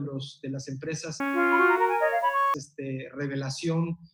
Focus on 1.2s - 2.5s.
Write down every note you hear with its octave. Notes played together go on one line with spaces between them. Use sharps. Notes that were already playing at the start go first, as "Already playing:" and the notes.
Already playing: C#4
F4
B5
F#4 C#6
A#5
A#4 A#5
G#5
C#5 D#5
F5
C#5 B5
C#6